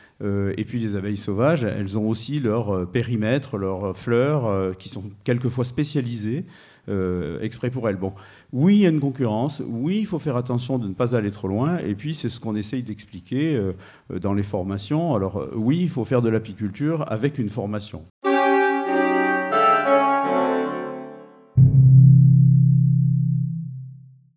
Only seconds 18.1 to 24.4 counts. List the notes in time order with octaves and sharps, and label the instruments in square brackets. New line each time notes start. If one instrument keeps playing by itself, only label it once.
[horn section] C#4 G4
F#3 C#4 D#4 F#4 G4
D3 G#3 A4 E5 F5 G5
C#4
D3 F#3 A3 C4
[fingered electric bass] C3 E3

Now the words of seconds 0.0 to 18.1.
Et puis, les abeilles sauvages, elles ont aussi leur périmètre, leurs fleurs, qui sont quelquefois spécialisées euh, exprès pour elles. Bon, oui, il y a une concurrence. Oui, il faut faire attention de ne pas aller trop loin. Et puis, c'est ce qu'on essaye d'expliquer euh, dans les formations. Alors, euh, oui, il faut faire de l'apiculture avec une formation.